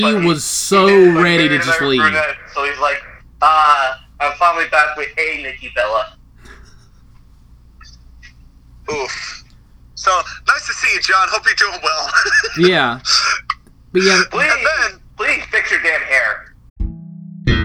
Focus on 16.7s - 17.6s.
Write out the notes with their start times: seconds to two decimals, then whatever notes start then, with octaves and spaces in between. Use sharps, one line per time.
16.80 E3 G3
17.47 A#1 E2 A2 E3